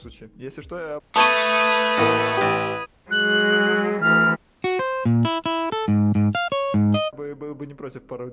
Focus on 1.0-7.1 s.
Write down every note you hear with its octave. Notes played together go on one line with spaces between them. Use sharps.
A3 B4 A5 C#6 D#6 G#6 D#7
A1 A2 A#3
A1 G4
F#3 G#3 F#6
D2 E3 F6
F#4
C5
A#2
E4
E4
A4
G#2
G#2
F5
C#5
G#2
D#5